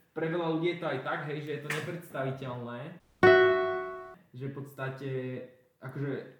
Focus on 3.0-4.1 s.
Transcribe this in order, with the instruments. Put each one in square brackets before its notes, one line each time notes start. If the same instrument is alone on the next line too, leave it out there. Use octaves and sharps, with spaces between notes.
[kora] F#4 E5